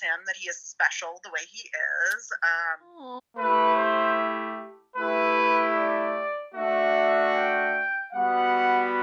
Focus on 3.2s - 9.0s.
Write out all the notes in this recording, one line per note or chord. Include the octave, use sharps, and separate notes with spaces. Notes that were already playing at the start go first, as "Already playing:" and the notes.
A3 E4 G4 B4
C5
A3 E4 G4 B4
D5
A3 D4 F#4 E5
G5
G3 B3 F#4 F#5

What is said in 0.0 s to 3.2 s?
him that he is special the way he is. Um,